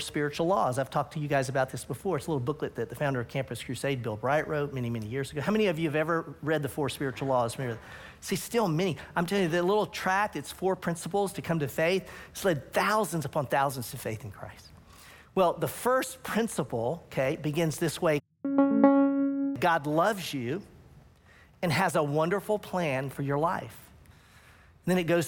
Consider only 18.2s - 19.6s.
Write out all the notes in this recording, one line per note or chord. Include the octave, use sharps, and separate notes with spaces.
C#4
C#4
A3
C#4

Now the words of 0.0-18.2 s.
Spiritual Laws. I've talked to you guys about this before. It's a little booklet that the founder of Campus Crusade, Bill Bright, wrote many, many years ago. How many of you have ever read The Four Spiritual Laws? See, still many. I'm telling you, the little tract, it's four principles to come to faith. It's led thousands upon thousands to faith in Christ. Well, the first principle, okay, begins this way